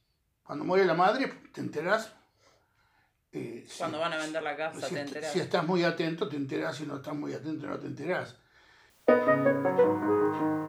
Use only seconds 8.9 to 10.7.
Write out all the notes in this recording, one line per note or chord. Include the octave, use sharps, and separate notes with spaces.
B3 D#5
C#3 D#5
B3 C#5
F#3 C#5
B4
G#2
G#2 G#4
D#3
D#3